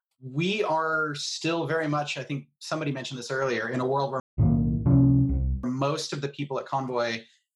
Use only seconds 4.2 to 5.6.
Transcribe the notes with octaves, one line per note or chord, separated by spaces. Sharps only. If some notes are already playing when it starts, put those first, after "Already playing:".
B1 A2 D#3 A#3
C#2 C3 F3 C#4
C2